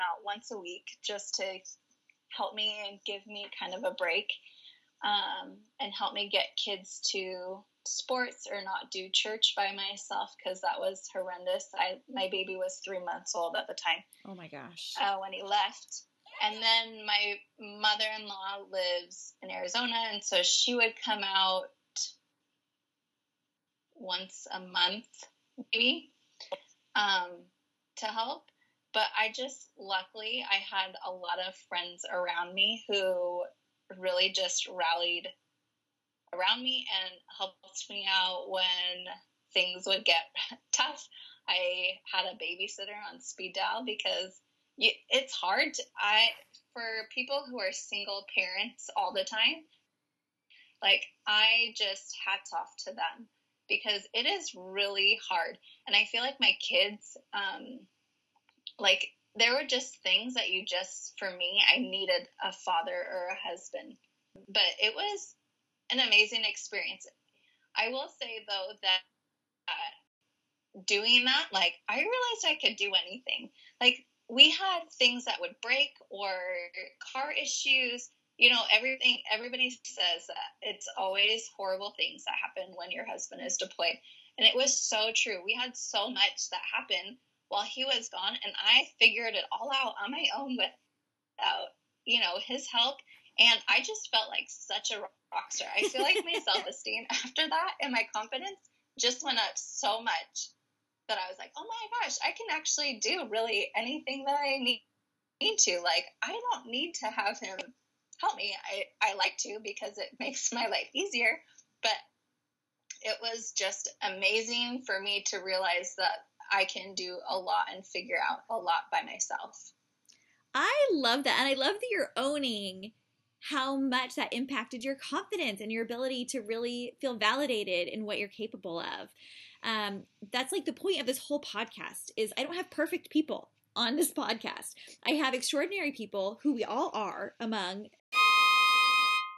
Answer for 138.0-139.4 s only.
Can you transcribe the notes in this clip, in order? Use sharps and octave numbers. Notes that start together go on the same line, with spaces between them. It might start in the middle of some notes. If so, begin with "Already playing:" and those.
C6 D#6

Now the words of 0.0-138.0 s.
out once a week just to help me and give me kind of a break um, and help me get kids to sports or not do church by myself because that was horrendous. I my baby was three months old at the time. Oh my gosh! Uh, when he left, and then my mother-in-law lives in Arizona, and so she would come out once a month, maybe, um, to help. But I just luckily I had a lot of friends around me who really just rallied around me and helped me out when things would get tough. I had a babysitter on speed dial because you, it's hard. To, I for people who are single parents all the time, like I just hats off to them because it is really hard. And I feel like my kids, um, like there were just things that you just for me, I needed a father or a husband. But it was an amazing experience. I will say though that uh, doing that, like I realized I could do anything. Like we had things that would break or car issues. You know, everything. Everybody says that it's always horrible things that happen when your husband is deployed, and it was so true. We had so much that happened while he was gone, and I figured it all out on my own without you know his help and I just felt like such a rock star. I feel like my self esteem after that and my confidence just went up so much that I was like, oh my gosh, I can actually do really anything that I need, need to. Like, I don't need to have him help me. I, I like to because it makes my life easier. But it was just amazing for me to realize that I can do a lot and figure out a lot by myself. I love that. And I love that you're owning how much that impacted your confidence and your ability to really feel validated in what you're capable of. Um, that's like the point of this whole podcast is I don't have perfect people on this podcast. I have extraordinary people who we all are among